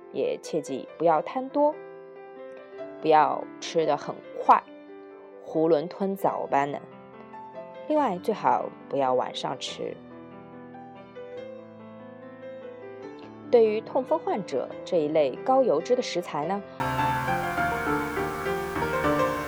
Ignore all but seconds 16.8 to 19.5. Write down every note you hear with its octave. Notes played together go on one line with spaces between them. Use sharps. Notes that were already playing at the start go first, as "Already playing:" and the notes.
Already playing: D2 C3 A5 A#5
D2 A5
F3 G5
F5
D#2 F5
A#4
D3 A4
D#2 G4
F3 G4
D#2
A#4
C5
D3 D5
C5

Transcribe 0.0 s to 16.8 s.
也切记不要贪多。不要吃的很快，囫囵吞枣般的。另外，最好不要晚上吃。对于痛风患者这一类高油脂的食材呢，